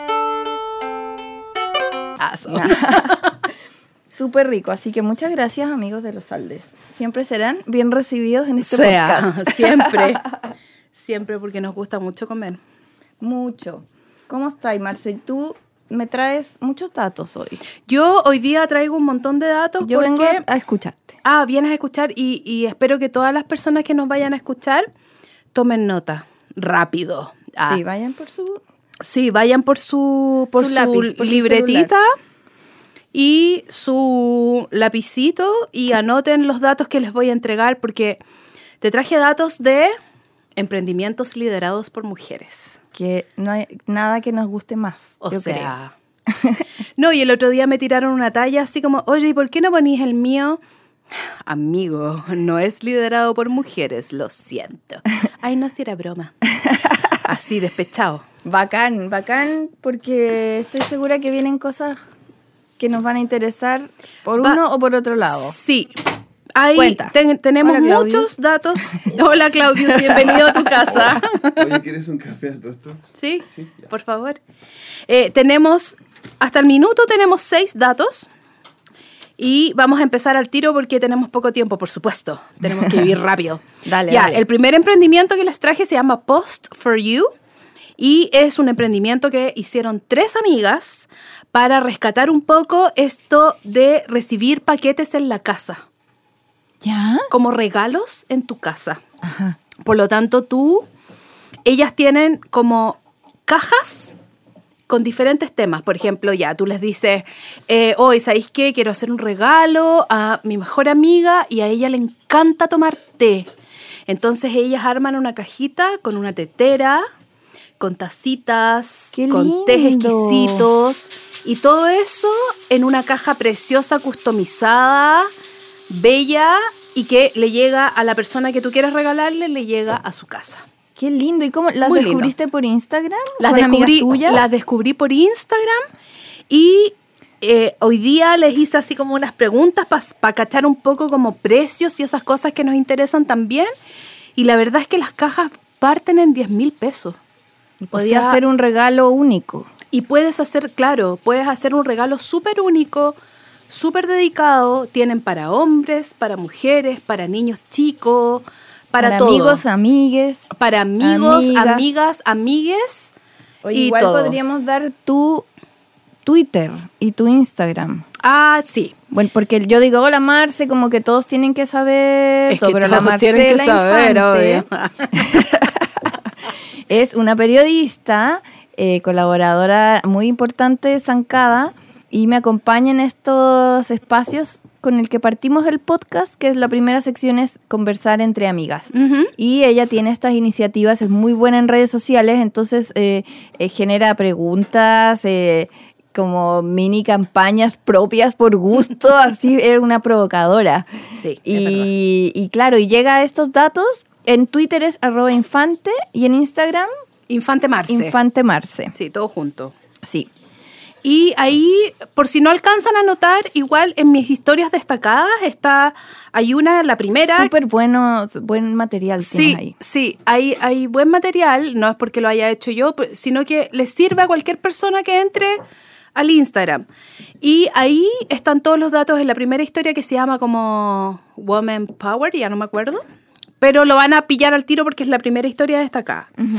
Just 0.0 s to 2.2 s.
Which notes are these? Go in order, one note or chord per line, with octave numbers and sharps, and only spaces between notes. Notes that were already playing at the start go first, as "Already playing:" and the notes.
Already playing: D4
A4
A4
C4
A4
F#4 A4
D5
C5
C4